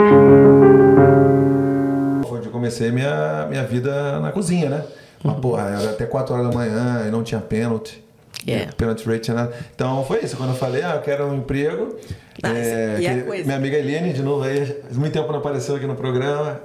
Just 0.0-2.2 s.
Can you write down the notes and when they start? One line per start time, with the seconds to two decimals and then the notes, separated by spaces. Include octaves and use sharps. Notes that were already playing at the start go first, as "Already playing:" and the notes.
Already playing: G#3
0.11 C#3
0.27 C#3
0.45 G#3
0.62 G4
0.79 G4
0.97 C#3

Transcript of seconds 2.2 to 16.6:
Foi onde eu comecei minha, minha vida na cozinha, né? Mas, porra, era até 4 horas da manhã e não tinha pênalti. Yeah. Penetrate, né? Então foi isso. Quando eu falei, ah, eu quero um emprego. Mas, é, e a que- coisa? Minha amiga Eliane, de novo aí, muito tempo não apareceu aqui no programa.